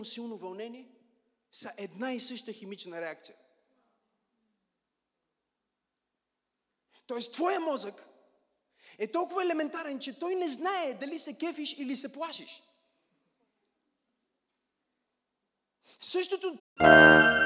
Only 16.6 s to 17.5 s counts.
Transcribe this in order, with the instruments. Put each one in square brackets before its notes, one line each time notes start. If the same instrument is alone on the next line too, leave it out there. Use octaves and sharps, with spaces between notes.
[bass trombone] D#2 [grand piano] E5 F5 [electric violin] F6 G6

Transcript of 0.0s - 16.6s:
силно вълнение са една и съща химична реакция. Тоест, твоя мозък е толкова елементарен, че той не знае дали се кефиш или се плашиш. Същото